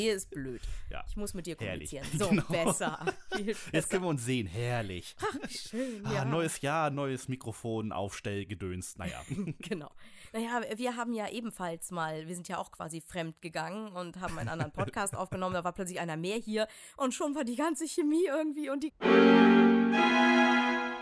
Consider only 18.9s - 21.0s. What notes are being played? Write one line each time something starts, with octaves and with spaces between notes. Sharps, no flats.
F#3 A3 A#3 C#4 G4
B3 F4 E5 G#5